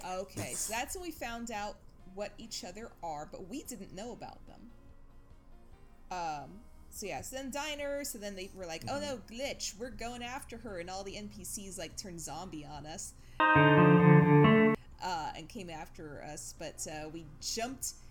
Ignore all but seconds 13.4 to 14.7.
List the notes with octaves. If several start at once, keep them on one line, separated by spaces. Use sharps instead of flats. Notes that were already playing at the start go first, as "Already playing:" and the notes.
Already playing: D#4 C5
D3
F3
D3
D3
A3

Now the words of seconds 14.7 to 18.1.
uh, and came after us. But uh, we jumped